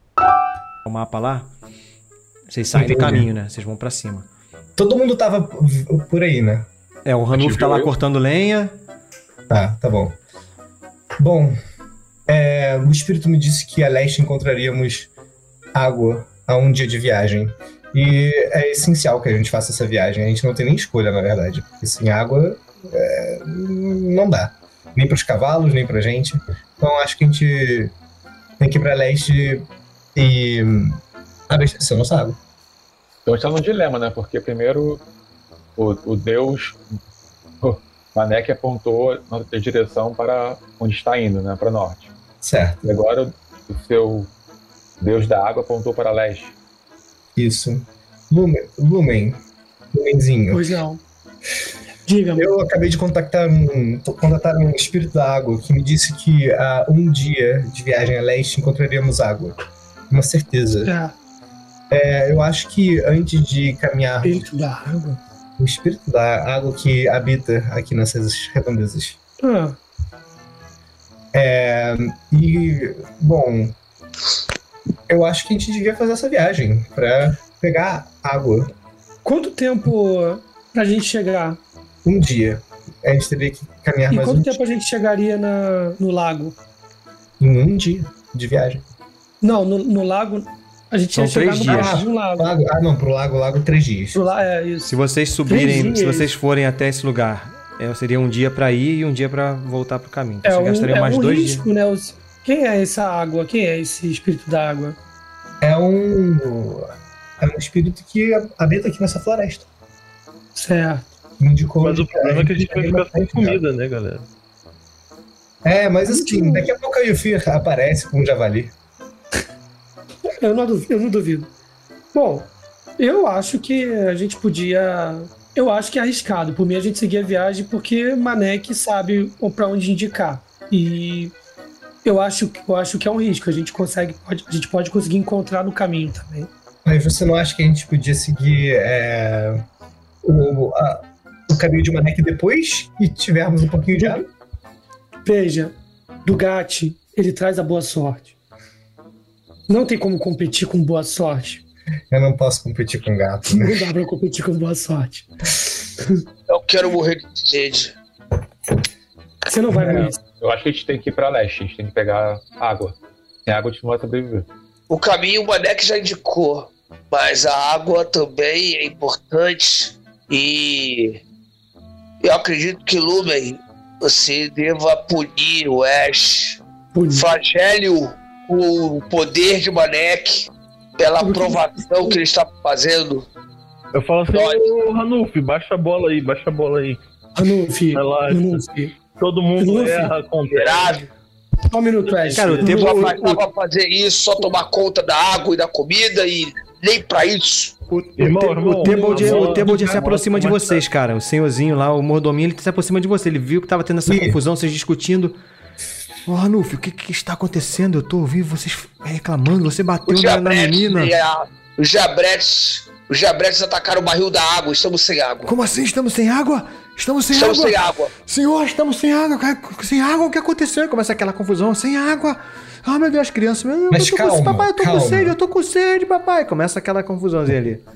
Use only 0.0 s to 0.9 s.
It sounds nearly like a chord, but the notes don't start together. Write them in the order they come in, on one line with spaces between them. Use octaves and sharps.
E6 F#5 G5 D6